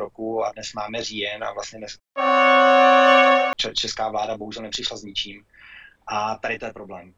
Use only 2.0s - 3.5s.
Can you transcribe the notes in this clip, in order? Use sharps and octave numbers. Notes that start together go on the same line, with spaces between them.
C4 C#5 D5 F#5